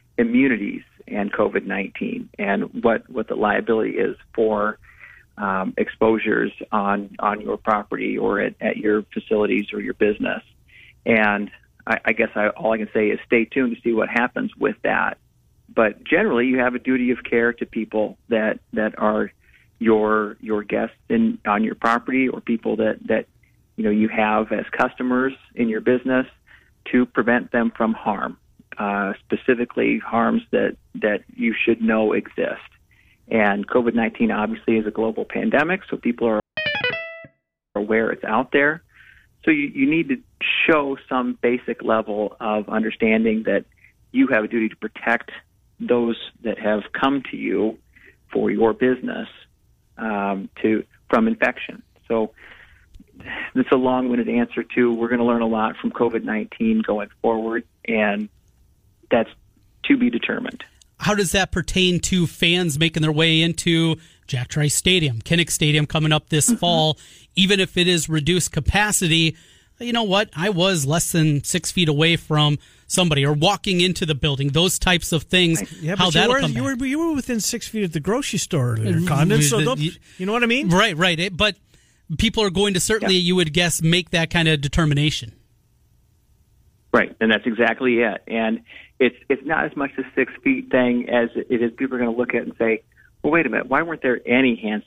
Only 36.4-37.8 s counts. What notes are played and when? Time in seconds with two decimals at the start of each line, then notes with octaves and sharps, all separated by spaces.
36.57 D#5
36.66 D5
36.75 G#5
36.84 B4
36.93 E5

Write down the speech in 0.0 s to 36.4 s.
immunities and covid-19 and what, what the liability is for um, exposures on on your property or at, at your facilities or your business. And I, I guess I, all I can say is stay tuned to see what happens with that. But generally, you have a duty of care to people that that are your your guests in on your property or people that that you know you have as customers in your business to prevent them from harm, uh, specifically harms that that you should know exist. And COVID 19 obviously is a global pandemic, so people are